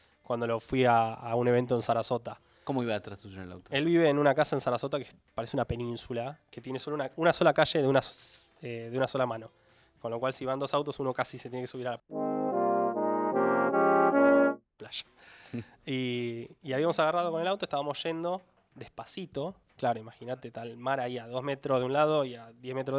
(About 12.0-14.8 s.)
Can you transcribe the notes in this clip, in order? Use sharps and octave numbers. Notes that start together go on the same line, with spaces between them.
D#3 G#3 C4
C3 G3 A#3 F4
A#2 G#3 D#4
C3 F3 A#3 C#4 G4
F3 G#3 C#4 G4
A#2 G#3 C#4